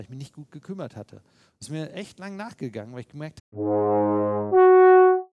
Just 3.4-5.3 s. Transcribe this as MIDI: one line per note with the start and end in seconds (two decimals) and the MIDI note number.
3.56 4.47 44
4.53 5.16 66